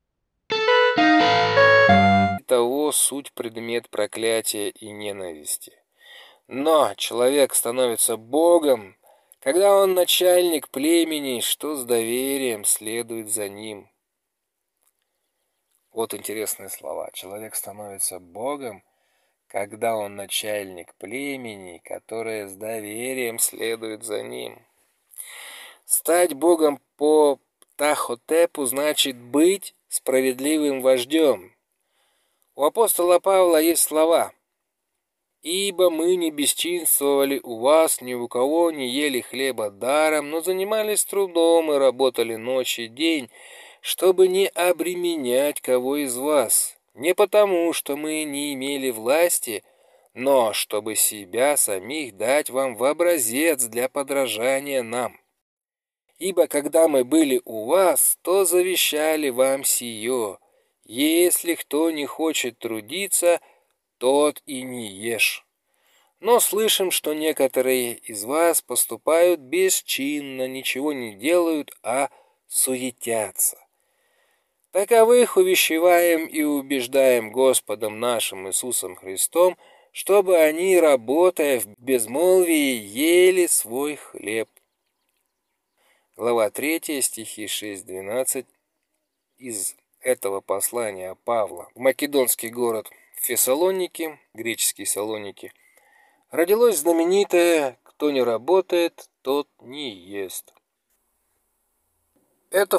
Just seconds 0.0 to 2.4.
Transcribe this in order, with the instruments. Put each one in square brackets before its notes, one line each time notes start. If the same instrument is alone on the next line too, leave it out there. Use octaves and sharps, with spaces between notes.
[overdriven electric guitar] A4
[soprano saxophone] B4
[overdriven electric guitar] D#4 [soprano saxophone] F5
[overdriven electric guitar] A4 B4
[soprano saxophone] C#5
[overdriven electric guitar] G2 [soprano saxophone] F5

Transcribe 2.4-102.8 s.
того суть предмет проклятия и ненависти. Но человек становится Богом, когда он начальник племени, что с доверием следует за ним. Вот интересные слова. Человек становится Богом, когда он начальник племени, которое с доверием следует за ним. Стать Богом по Тахотепу значит быть справедливым вождем. У апостола Павла есть слова Ибо мы не бесчинствовали у вас, ни у кого не ели хлеба даром, но занимались трудом и работали ночь и день, чтобы не обременять кого из вас. Не потому, что мы не имели власти, но чтобы себя самих дать вам в образец для подражания нам. Ибо когда мы были у вас, то завещали вам сие. Если кто не хочет трудиться, тот и не ешь. Но слышим, что некоторые из вас поступают бесчинно, ничего не делают, а суетятся. Таковых увещеваем и убеждаем Господом нашим Иисусом Христом, чтобы они, работая в безмолвии, ели свой хлеб. Глава 3, стихи 6-12 из этого послания Павла в македонский город Фессалоники, греческие Салоники, родилось знаменитое «Кто не работает, тот не ест». Эту